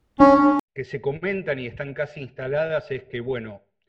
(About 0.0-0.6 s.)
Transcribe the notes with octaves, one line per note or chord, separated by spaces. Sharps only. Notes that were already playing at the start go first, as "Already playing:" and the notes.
C#4 D4